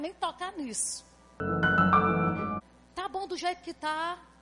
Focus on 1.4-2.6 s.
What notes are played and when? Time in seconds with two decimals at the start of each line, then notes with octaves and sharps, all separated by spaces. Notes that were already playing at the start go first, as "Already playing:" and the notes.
Already playing: F#1 F#2 A3 E6 F#6
1.48 E3
1.63 F#1 F#6
1.78 F#2 E6
1.93 A3 D6
2.08 E3
2.24 G#2
2.39 G#3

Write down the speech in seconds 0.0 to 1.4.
nem tocar nisso.